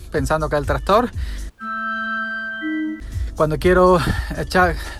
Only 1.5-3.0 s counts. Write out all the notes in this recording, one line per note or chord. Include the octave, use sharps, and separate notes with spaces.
A3 E6 G6
D#4 B6